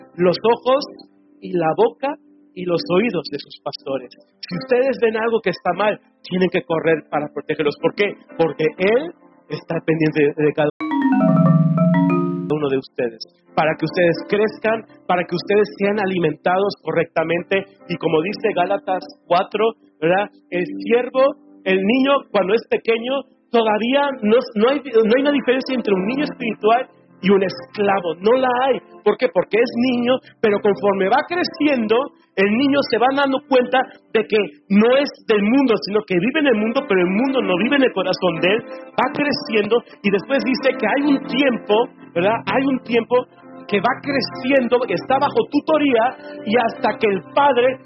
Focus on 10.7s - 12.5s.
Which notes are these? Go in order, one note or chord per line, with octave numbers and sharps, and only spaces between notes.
D#4
C#4
C4
G#3
F3
D#3
F3
D#3
F3
C#4
F4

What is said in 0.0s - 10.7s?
los ojos y la boca y los oídos de sus pastores. Si ustedes ven algo que está mal, tienen que correr para protegerlos. ¿Por qué? Porque Él está pendiente de cada